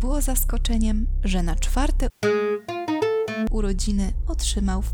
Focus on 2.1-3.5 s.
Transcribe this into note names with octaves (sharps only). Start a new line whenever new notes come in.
G#3
F4
D#4
A4
A3